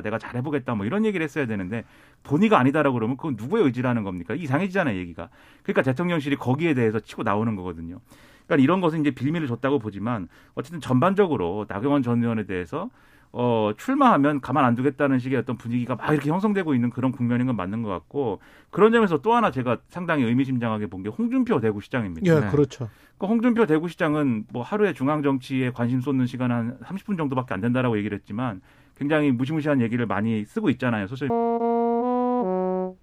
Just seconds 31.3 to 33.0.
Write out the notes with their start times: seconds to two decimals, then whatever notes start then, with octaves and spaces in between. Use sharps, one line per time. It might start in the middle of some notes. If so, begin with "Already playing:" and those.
Already playing: A#3
31.60 A#3
32.02 B3
32.43 F#3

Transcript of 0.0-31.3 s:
내가 잘해보겠다. 뭐 이런 얘기를 했어야 되는데 본의가 아니다라고 그러면 그건 누구의 의지라는 겁니까? 이상해지잖아요, 얘기가. 그러니까 대통령실이 거기에 대해서 치고 나오는 거거든요. 그러니까 이런 것은 이제 빌미를 줬다고 보지만 어쨌든 전반적으로 나경원 전 의원에 대해서 어, 출마하면 가만 안 두겠다는 식의 어떤 분위기가 막 이렇게 형성되고 있는 그런 국면인 건 맞는 것 같고 그런 점에서 또 하나 제가 상당히 의미심장하게 본게 홍준표 대구시장입니다. 예, 네. 그렇죠. 그 홍준표 대구시장은 뭐 하루에 중앙 정치에 관심 쏟는 시간 한 30분 정도밖에 안 된다라고 얘기를 했지만 굉장히 무시무시한 얘기를 많이 쓰고 있잖아요 소셜